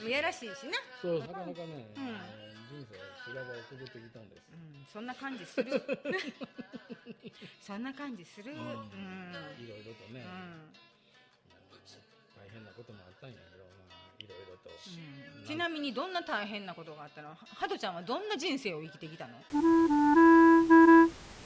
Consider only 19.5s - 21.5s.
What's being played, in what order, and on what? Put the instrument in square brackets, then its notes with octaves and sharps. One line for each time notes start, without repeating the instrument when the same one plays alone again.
[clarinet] D4
E4
D4
E4
E4
E4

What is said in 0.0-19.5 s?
もうやらしいしな、そうなかなかね、うん。人生修羅場をくぐってきたんです。うん、そんな感じする。そんな感じする。うん、うん。いろいろとね、大変なこともあったんやけど、まあ、いろいろと、うん。ちなみにどんな大変なことがあったの？はハトちゃんはどんな人生を生きてきたの？